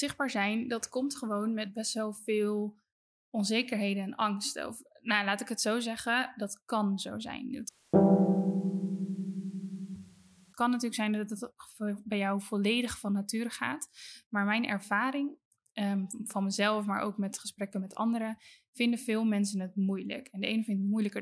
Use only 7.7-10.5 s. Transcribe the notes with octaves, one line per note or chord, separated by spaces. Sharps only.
E3 F#3 G3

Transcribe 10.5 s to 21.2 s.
kan natuurlijk zijn dat het bij jou volledig van nature gaat. Maar mijn ervaring um, van mezelf, maar ook met gesprekken met anderen, vinden veel mensen het moeilijk. En de ene vindt het moeilijker